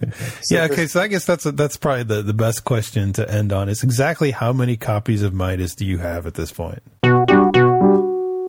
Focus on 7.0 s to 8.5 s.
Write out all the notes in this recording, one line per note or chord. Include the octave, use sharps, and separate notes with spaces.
B2 F#4
G3 D4 F#4 G4
B2 F#4
G3 D4 G4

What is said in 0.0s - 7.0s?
so yeah, okay, so I guess that's a, that's probably the, the best question to end on. Is exactly how many copies of Midas do you have at this point?